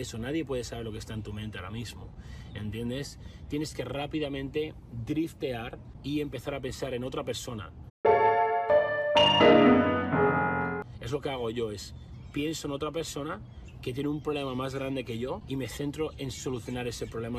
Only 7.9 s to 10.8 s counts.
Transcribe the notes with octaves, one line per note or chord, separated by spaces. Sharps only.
A4 C#5 F5 A5
D5
G1 D5 A#5 F7
G#3 A#3 D4 E4 D#5 E5
F#2 B3
F1 G#4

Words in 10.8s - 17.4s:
Es lo que hago yo, es pienso en otra persona que tiene un problema más grande que yo y me centro en solucionar ese problema